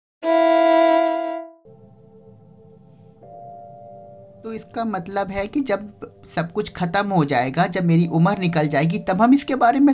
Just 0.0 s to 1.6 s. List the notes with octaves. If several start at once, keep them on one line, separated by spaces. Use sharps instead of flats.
E4 F5